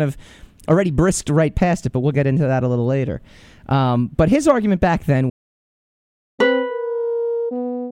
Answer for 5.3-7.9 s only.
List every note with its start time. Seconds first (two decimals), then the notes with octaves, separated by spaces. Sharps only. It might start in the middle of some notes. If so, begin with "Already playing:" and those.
6.40 C4 B4
6.71 A#4
7.51 B3